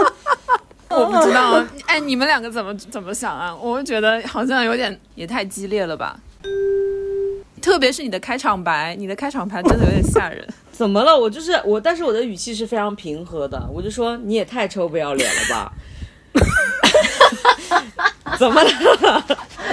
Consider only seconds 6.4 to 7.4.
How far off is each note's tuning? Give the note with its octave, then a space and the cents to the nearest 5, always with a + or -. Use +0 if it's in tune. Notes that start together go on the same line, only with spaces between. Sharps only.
G4 +10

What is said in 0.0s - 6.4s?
我不知道，哎，你们两个怎么怎么想啊？我觉得好像有点也太激烈了吧，